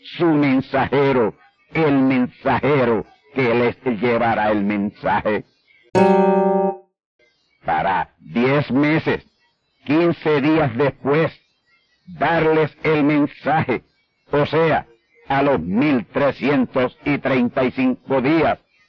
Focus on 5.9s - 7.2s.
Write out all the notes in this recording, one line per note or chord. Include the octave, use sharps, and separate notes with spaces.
F#3 G3